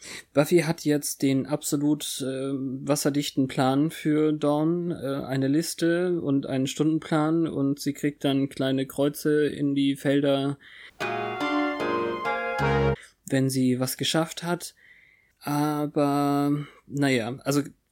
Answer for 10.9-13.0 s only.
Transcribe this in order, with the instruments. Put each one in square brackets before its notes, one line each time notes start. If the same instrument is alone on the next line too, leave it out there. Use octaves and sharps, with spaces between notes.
[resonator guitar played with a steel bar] A#2 G#3 [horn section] F#4 F5
[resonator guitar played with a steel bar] D4 [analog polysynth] C6
[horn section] F#2 A#2 C5 [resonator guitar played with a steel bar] G#3
[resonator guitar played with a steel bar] A#3 [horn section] C5 F5 G#5
[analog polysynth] C#2 C#3 A#4 [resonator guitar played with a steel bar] C4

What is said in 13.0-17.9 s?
wenn sie was geschafft hat. Aber naja, also